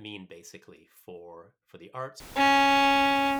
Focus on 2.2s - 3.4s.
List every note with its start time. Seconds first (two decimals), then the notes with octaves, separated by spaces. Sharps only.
2.37 C#4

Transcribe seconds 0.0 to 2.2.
mean basically for for the arts,